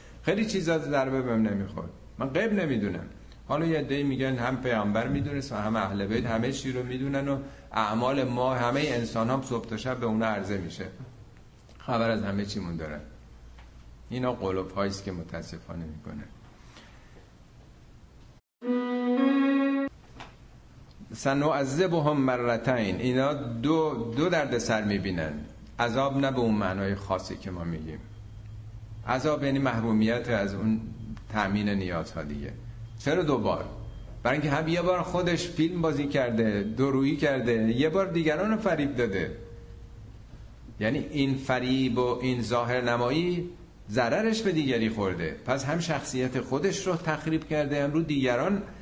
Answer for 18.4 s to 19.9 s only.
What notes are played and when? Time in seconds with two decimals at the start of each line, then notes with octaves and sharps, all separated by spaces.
18.64 B3
19.17 C#4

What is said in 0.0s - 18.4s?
خیلی چیزا ضربه بهم نمی‌خورد. من غیب نمی‌دونم. حالا یه دی میگن هم پیامبر می‌دونست و هم اهل بیت همه چی رو می‌دونن و اعمال ما همه انسان هم صبح تا شب به اون عرضه میشه. خبر از همه چیمون دارن اینا قلوب هاییست که متاسفانه می‌کنه.